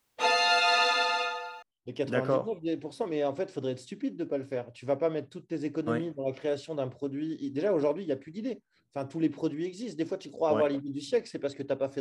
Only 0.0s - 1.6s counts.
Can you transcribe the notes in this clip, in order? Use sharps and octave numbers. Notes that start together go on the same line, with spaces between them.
B4 F5 A5 D#6 F6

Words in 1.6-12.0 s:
Les 99%, mais en fait, il faudrait être stupide de ne pas le faire. Tu ne vas pas mettre toutes tes économies dans la création d'un produit. Déjà, aujourd'hui, il n'y a plus d'idées. Enfin, tous les produits existent. Des fois, tu crois avoir l'idée du siècle, c'est parce que tu n'as pas fait